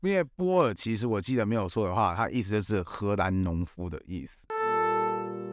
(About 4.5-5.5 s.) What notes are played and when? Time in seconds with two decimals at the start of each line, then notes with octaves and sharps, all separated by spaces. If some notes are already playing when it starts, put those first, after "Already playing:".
Already playing: A4
4.61 A#2 G3